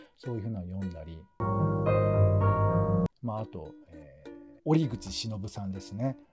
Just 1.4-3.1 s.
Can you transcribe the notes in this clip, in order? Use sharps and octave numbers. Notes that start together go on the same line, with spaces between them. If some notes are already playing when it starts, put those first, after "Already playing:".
Already playing: A#1 G#2 G3 F4 A#4 C#5
D#3
G#1 C5 D#5
G2
G#1 A#4 C#5
F3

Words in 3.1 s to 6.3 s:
まあ、あと、えー折口忍さんですね。